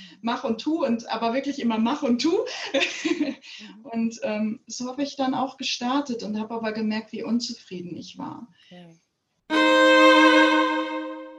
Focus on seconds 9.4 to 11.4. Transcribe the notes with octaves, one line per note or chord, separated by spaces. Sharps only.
D#4 C5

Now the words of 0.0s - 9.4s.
mach und tu und aber wirklich immer mach und tu. und ähm, so habe ich dann auch gestartet und habe aber gemerkt, wie unzufrieden ich war. Okay.